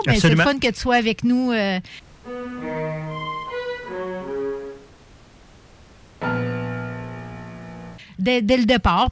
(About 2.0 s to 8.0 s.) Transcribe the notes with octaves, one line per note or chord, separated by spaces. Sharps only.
B3
D#3
C6
B4
F#3
C#3
A#1 B3 A5 F6